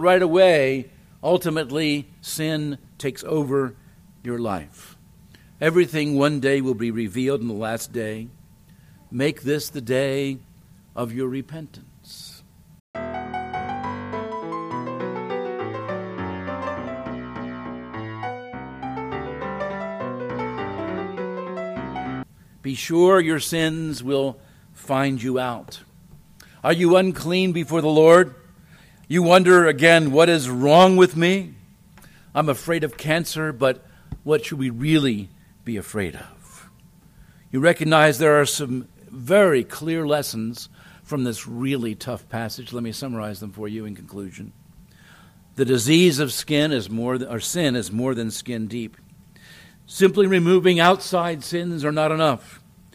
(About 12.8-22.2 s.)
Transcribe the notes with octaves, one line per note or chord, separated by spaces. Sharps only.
E1 E5
F#5
E1
F#5
G1 F#5
G5
G1 B5
A3 B5
B5
E3
C6
B2 B5
C5
F#3 B4
A4
B3 G4
F#4
A2 G4
C5
F#3 D5
F#2
C4 D5
C5
D5
B1
E5
B1
B1
B1
A2
B3 F#5
C2
C3 G5
A4
D2 G4
B4
G3 C5
D5
G3
E5
B2 C5
B4
B1
A4
G2 G4
E4
F#3
G4
F#3 B4
C5
F#3
E5
C2
F#5
C3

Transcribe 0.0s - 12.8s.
right away, ultimately sin takes over your life. Everything one day will be revealed in the last day. Make this the day of your repentance.